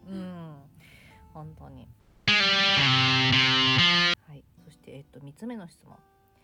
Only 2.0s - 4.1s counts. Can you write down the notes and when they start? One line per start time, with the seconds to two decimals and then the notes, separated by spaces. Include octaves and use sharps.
2.28 G#3
2.40 G3
2.77 C#3
2.86 C3
3.33 C3
3.79 F3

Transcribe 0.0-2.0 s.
うん。本当に。